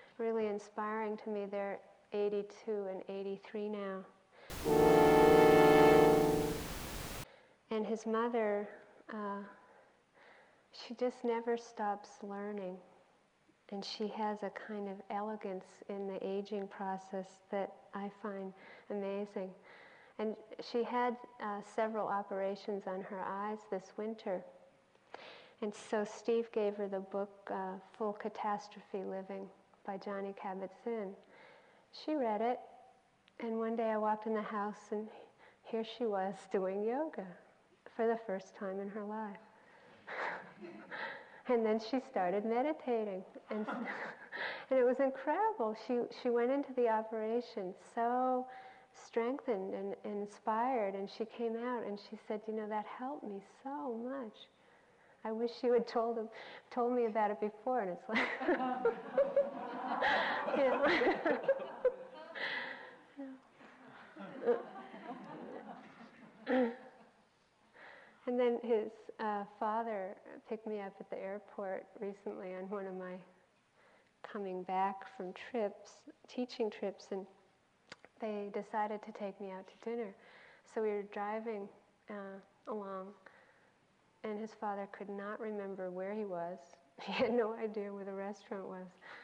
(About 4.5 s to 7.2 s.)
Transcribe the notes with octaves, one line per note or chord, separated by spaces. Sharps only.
D#3 F3 A#3 D4 F#4 A4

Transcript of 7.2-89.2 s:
And his mother uh, she just never stops learning. And she has a kind of elegance in the aging process that I find amazing. And she had uh, several operations on her eyes this winter. And so Steve gave her the book uh, Full Catastrophe Living by Johnny Kabat-Zinn. She read it, and one day I walked in the house, and here she was doing yoga for the first time in her life. and then she started meditating, and, and it was incredible. She, she went into the operation so strengthened and, and inspired, and she came out and she said, You know, that helped me so much. I wish you had told him, told me about it before. And it's like, and then his uh, father picked me up at the airport recently on one of my coming back from trips, teaching trips, and they decided to take me out to dinner. So we were driving uh, along and his father could not remember where he was. He had no idea where the restaurant was.